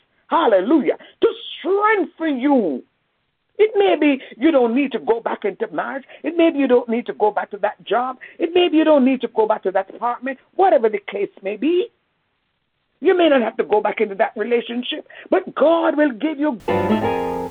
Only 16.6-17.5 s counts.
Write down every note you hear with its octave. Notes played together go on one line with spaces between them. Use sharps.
G2 F3 F#3 F4 B4 A5
A2 A3 D#4 F4 A4 E5
F2 F3 G#4 A#4 G#5